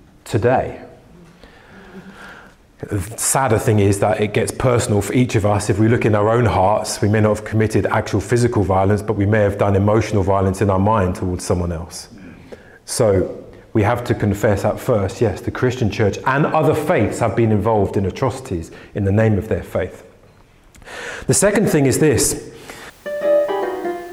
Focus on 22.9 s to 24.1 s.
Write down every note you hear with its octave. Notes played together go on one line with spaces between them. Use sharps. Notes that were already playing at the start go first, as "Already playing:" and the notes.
D5
E4 G#4 D5 D#5
D#4 G4 G#4 B5
D#4 F4 F#4 B4
F4